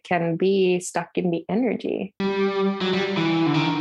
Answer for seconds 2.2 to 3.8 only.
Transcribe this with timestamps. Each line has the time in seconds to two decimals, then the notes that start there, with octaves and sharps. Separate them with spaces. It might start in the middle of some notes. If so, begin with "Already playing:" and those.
Already playing: G3
2.81 F#3
2.93 G3
3.17 E3
3.46 D3
3.54 D#3